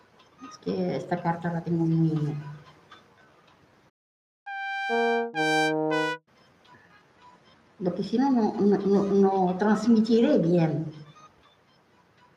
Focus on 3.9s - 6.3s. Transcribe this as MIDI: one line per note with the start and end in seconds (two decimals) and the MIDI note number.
4.49 5.25 79
4.90 5.26 58
5.36 6.09 51
5.36 5.70 79
5.91 6.14 71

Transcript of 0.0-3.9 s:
Es que esta carta la tengo muy.